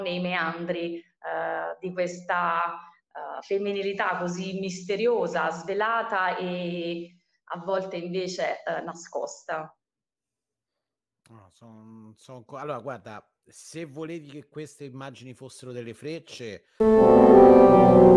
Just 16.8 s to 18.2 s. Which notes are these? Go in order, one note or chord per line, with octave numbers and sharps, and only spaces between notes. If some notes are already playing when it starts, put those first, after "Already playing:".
Already playing: A3 A4
B2 G3 C4
G3 G4
E2 B2 F#3 C4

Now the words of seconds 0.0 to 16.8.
nei meandri uh, di questa uh, femminilità così misteriosa, svelata e a volte invece uh, nascosta. No, son, son... Allora, guarda, se volevi che queste immagini fossero delle frecce,